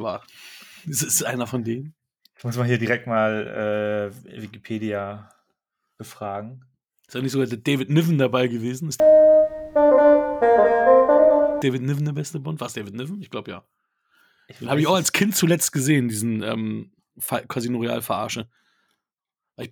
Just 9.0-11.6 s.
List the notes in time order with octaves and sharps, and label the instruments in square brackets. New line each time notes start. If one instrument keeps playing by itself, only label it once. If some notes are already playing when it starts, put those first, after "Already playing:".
Already playing: [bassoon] D#4
D4
C4
D4
A#3
G#3
A#3
C4
D4
D#4
D4
D4